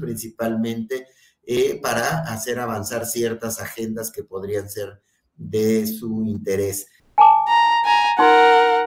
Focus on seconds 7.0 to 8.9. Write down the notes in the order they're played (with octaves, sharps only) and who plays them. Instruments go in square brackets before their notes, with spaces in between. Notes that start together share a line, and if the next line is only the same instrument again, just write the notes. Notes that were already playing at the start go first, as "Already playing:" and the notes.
[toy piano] G#5 A5 D6
[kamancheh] A#5
G#5 A#5
[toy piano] D#4 F4 C6 [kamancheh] A#4 F#5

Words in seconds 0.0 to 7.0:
principalmente, para hacer avanzar ciertas agendas que podrían ser de su interés.